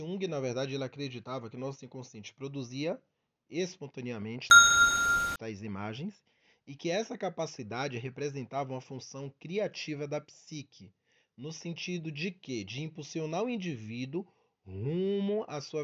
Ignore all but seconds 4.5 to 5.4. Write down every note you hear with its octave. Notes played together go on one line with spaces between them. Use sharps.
F6